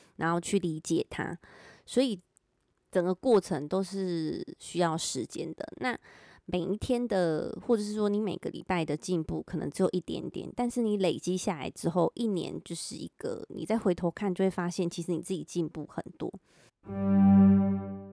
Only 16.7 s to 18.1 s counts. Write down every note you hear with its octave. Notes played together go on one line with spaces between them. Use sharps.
G2 G3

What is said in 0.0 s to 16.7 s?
然后去理解它。所以整个过程都是需要时间的。那每一天的，或者是说你每个礼拜的进步，可能只有一点点，但是你累积下来之后，一年就是一个，你再回头看，就会发现其实你自己进步很多。